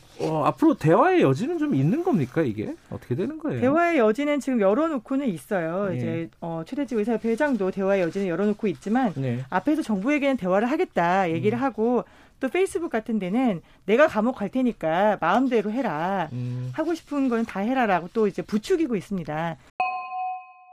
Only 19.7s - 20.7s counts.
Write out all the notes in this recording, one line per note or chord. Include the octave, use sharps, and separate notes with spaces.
F#5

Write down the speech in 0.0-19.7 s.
어, 앞으로 대화의 여지는 좀 있는 겁니까 이게 어떻게 되는 거예요? 대화의 여지는 지금 열어놓고는 있어요. 네. 이제 어, 최대지 의사협회 회장도 대화의 여지는 열어놓고 있지만 네. 앞에서 정부에게는 대화를 하겠다 얘기를 음. 하고 또 페이스북 같은 데는 내가 감옥 갈 테니까 마음대로 해라. 음. 하고 싶은 건 다 해라라고 또 이제 부추기고 있습니다.